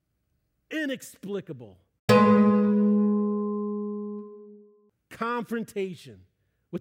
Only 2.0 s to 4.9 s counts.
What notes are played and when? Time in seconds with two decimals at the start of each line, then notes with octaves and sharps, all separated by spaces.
2.09 G#3 B4 D#5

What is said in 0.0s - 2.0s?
inexplicable